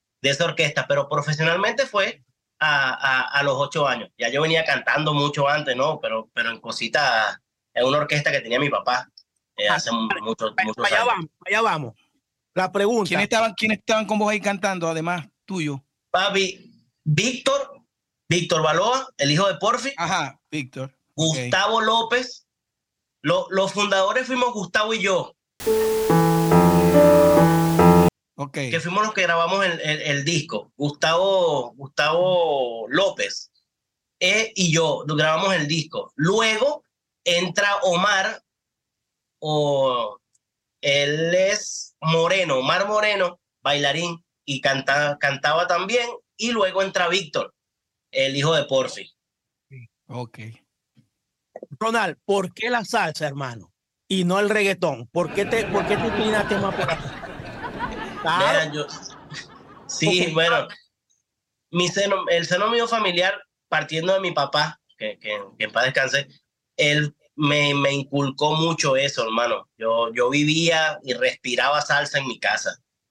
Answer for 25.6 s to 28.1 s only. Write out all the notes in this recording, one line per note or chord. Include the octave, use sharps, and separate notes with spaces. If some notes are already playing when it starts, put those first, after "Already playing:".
A3
E3
F2
D4
E3
F2